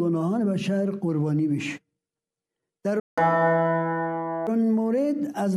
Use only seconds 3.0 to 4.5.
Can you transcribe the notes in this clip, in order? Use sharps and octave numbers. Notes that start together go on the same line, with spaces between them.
E3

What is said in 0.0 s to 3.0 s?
گناهان بشر قربانی بشه؟ در